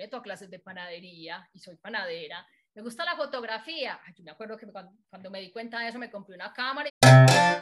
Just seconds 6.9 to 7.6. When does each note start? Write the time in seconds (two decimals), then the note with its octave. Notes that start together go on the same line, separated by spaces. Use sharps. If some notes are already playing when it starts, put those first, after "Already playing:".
7.03 C3
7.28 F3 D4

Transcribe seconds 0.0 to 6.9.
meto a clases de panadería y soy panadera. Me gusta la fotografía. yo me acuerdo que cuando, me di cuenta de eso me compré una cámara